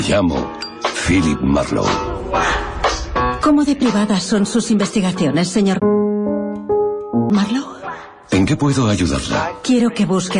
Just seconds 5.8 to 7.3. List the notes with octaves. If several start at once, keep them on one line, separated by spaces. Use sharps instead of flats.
G#3
D4
G#4
A#2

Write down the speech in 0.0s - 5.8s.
llamo Philip Marlowe. ¿Cómo de privadas son sus investigaciones, señor